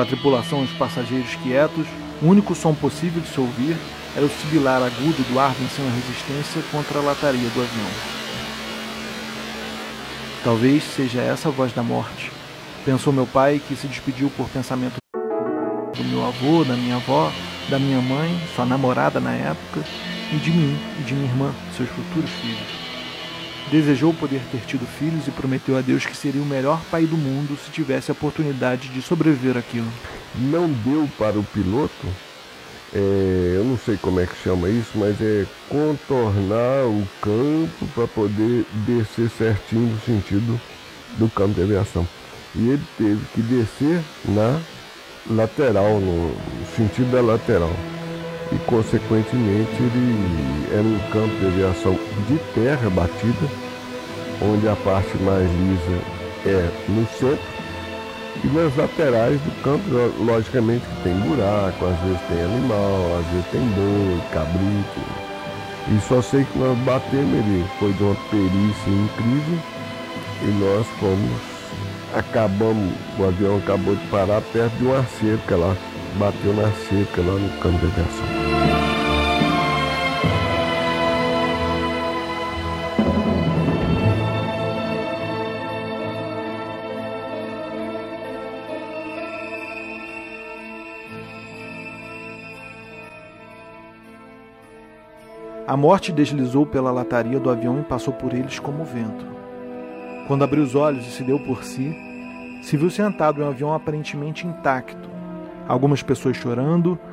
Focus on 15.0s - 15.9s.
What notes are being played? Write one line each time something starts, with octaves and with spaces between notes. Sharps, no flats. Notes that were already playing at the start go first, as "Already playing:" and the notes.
A3 F#4 A4
E4 G#4
B2
D#4 F#4
A4
A3 E4 G#4
A4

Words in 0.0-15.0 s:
tripulação e os passageiros quietos, o único som possível de se ouvir era o sibilar agudo do ar vencendo a resistência contra a lataria do avião. Talvez seja essa a voz da morte, pensou meu pai, que se despediu por pensamento